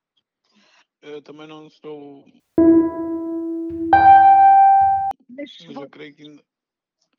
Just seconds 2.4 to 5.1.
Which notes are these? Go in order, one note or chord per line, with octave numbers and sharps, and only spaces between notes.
E4
G5